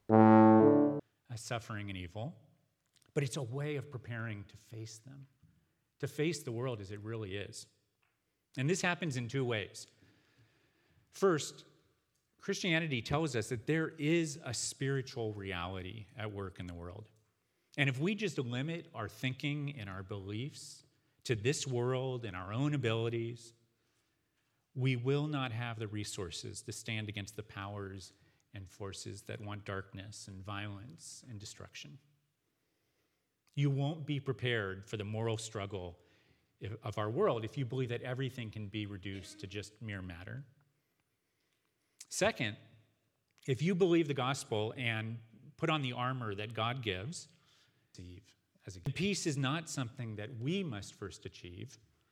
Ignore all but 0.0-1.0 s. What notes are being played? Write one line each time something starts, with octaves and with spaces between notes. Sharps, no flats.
A2
D3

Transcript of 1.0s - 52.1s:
uh, suffering and evil, but it's a way of preparing to face them, to face the world as it really is. And this happens in two ways. First, Christianity tells us that there is a spiritual reality at work in the world. And if we just limit our thinking and our beliefs to this world and our own abilities, we will not have the resources to stand against the powers and forces that want darkness and violence and destruction. You won't be prepared for the moral struggle of our world if you believe that everything can be reduced to just mere matter. Second, if you believe the gospel and put on the armor that God gives, as a peace is not something that we must first achieve,